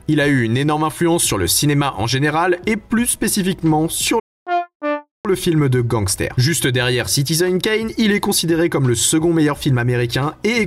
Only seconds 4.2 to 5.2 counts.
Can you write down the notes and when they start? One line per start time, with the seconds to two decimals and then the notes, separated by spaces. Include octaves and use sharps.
4.48 F4
4.83 D4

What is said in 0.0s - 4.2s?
Il a eu une énorme influence sur le cinéma en général et plus spécifiquement sur